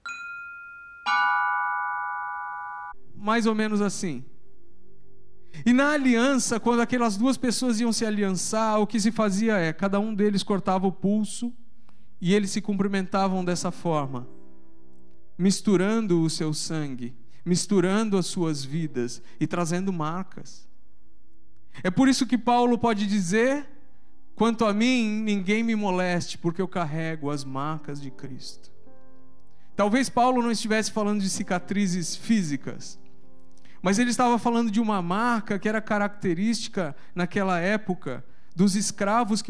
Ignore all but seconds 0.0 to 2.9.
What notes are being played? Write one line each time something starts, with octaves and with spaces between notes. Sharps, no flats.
F6 D#7
G#5 B5 D6 F6 F#6 C#7